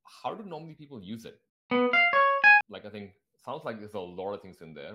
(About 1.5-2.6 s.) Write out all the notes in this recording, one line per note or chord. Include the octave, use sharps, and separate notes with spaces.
B3
F5
C#5
G#5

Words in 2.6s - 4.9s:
Like, I think sounds like there's a lot of things in there.